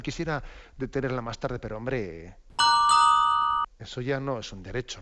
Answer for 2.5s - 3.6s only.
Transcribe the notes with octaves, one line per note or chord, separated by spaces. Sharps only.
A#5 D6 F#6 F#7
A#5 D#6 F#6 F#7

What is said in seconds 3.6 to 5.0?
eso ya no es un derecho,